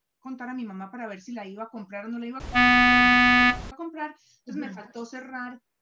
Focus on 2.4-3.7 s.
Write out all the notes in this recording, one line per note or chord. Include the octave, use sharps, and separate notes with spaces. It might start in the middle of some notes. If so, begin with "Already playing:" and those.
B3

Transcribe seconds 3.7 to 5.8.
a comprar. Entonces me faltó cerrar